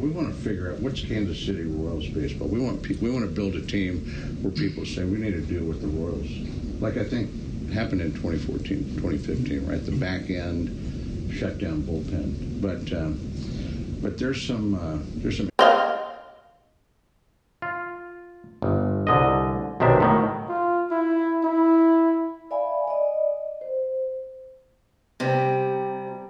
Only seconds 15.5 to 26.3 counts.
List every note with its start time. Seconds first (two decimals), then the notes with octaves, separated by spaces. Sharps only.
15.59 C4 D#5 F5
17.62 F4
18.62 G1
19.07 C2 D3 D#5
19.80 B1 C3 D#3 D4 E5
20.00 A2 D#3 F#3
20.49 F4
20.91 E4
21.44 E4
22.51 D5 E5 F5 G#5 B5
22.87 D5 D#5
23.61 C5
25.20 C3 G3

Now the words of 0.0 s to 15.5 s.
we want to figure out what's Kansas City Royals baseball. We want pe- we want to build a team where people say we need to do what the Royals, like I think happened in 2014, 2015, right? The back end shutdown bullpen, but. Um, but there's some uh, there's some